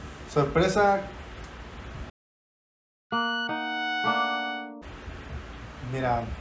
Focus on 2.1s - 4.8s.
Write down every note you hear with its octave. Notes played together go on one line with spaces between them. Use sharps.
A#3 F#6
D#4 F#5
A3 A#3 D4